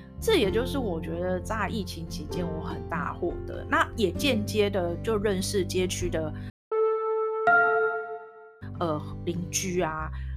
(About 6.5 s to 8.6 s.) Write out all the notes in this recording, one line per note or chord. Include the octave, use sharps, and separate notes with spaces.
A4
F5 F6